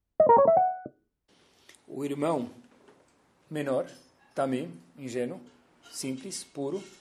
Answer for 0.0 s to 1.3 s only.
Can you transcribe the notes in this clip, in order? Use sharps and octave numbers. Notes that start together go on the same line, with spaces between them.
D#5
A#4
C#5
E5
F#5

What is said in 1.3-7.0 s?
O irmão menor, Tamim, ingênuo, simples, puro,